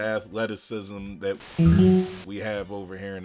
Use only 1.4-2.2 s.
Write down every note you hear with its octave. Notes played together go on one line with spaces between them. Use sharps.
E3
E2
G2
F#3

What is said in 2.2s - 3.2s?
we have over here in